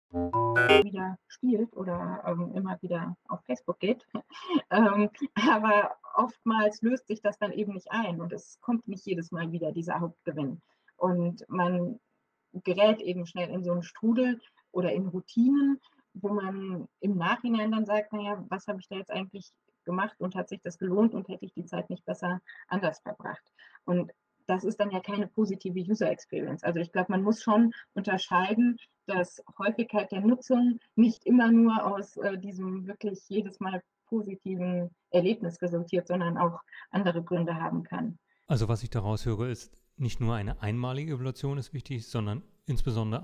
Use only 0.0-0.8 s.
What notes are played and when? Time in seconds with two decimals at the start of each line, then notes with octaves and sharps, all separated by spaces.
0.13 F2
0.33 A#2 B5
0.56 B2 F#6
0.69 F2 D#3 G4 G#4 F7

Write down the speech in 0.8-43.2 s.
wieder spielt oder ähm, immer wieder auf Facebook geht. ähm, aber oftmals löst sich das dann eben nicht ein und es kommt nicht jedes Mal wieder dieser Hauptgewinn. Und man gerät eben schnell in so einen Strudel oder in Routinen, wo man im Nachhinein dann sagt, naja, was habe ich da jetzt eigentlich gemacht und hat sich das gelohnt und hätte ich die Zeit nicht besser anders verbracht. Und das ist dann ja keine positive User Experience. Also ich glaube, man muss schon unterscheiden, dass Häufigkeit der Nutzung nicht immer nur aus äh, diesem wirklich jedes Mal positiven Erlebnis resultiert, sondern auch andere Gründe haben kann. Also was ich daraus höre, ist, nicht nur eine einmalige Evaluation ist wichtig, sondern insbesondere